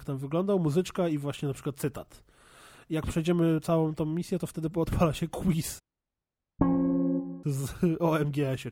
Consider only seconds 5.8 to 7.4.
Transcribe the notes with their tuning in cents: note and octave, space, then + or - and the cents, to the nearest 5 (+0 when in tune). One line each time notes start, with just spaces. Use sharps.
F3 +0 C#4 -35